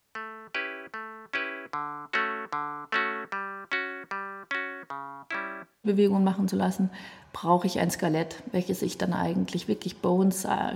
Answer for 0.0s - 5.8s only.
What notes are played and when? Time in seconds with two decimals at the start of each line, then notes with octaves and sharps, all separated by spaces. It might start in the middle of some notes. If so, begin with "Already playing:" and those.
0.15 A3
0.54 C#4 E4 G4 B4
0.94 A3
1.33 C#4 E4 G4 B4
1.73 D3
2.13 A3 C#4 F#4
2.53 D3
2.92 A3 C#4 F#4
3.32 G3
3.72 C#4 F#4
4.11 G3
4.51 C#4 F#4
4.90 C#3
5.31 G3 C#4 E4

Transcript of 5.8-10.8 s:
Bewegungen machen zu lassen, brauche ich ein Skelett, welches ich dann eigentlich wirklich Bones äh,